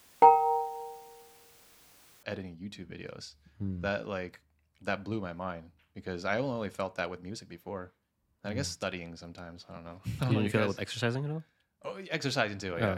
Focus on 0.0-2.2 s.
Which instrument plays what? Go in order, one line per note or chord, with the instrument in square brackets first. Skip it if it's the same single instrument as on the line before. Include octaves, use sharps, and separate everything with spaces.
[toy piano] A#4 G5 A#5